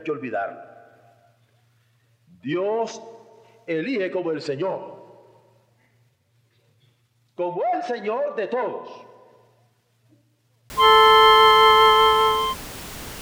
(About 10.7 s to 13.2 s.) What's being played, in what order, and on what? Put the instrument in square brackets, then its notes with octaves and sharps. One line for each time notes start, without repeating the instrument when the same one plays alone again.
[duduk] A4 [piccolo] C6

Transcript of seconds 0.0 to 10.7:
que olvidarlo. Dios elige como el Señor, como el Señor de todos.